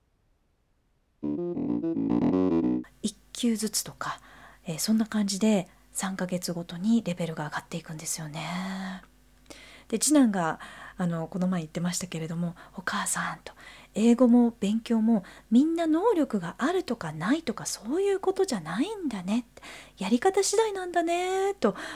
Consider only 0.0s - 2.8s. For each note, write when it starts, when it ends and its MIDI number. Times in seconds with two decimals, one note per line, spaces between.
1.23 1.37 38
1.38 1.50 53
1.54 1.66 28
1.68 1.77 34
1.82 1.92 52
1.95 2.08 33
2.09 2.20 34
2.21 2.29 28
2.32 2.48 42
2.50 2.61 40
2.62 2.77 35